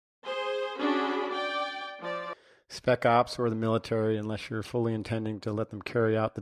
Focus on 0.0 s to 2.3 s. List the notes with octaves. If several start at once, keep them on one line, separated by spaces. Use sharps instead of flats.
G#4 C5 C6
C#4 D4 F#4 G#4 B5
D5 G5
F3 D5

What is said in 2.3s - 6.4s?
spec ops or the military unless you're fully intending to let them carry out the